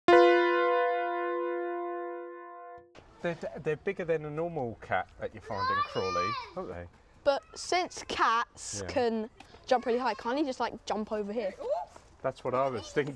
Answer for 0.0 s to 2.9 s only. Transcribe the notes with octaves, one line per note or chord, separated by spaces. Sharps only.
F4 B4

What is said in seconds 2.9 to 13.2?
they? They're, they're bigger than a normal cat that you find in Crawley, aren't they? But since cats Yeah. can jump really high, can't he just like jump over here? That's what I was thinking.